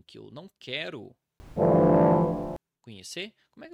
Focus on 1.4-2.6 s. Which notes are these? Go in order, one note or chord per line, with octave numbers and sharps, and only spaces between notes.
G2 D3 E3 F3 A3